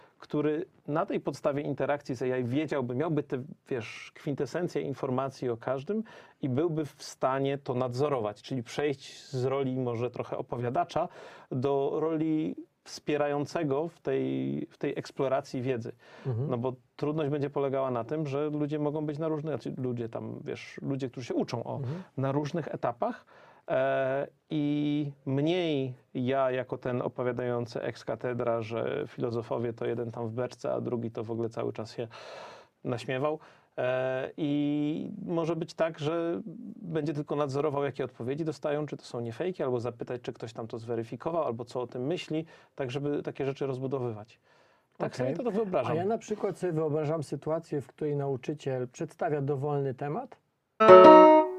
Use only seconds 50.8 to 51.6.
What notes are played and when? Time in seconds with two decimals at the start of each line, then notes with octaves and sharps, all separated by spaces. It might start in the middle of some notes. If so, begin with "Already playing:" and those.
Already playing: A3
50.88 F#3
51.04 D#4